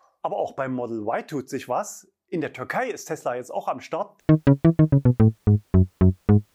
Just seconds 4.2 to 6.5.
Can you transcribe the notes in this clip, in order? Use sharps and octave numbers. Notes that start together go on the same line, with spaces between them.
D#3
C#3
E3
D#3
C#3
B2
A2
G#2
F#2
F#2
G#2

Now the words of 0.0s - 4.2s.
Aber auch beim Model Y tut sich was. In der Türkei ist Tesla jetzt auch am Start.